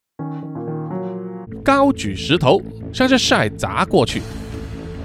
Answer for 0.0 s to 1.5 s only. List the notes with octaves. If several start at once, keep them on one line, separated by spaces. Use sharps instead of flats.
D#3 C#4
D#3
A#2
D#3
F3 F#3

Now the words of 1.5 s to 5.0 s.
高举石头向着晒砸过去。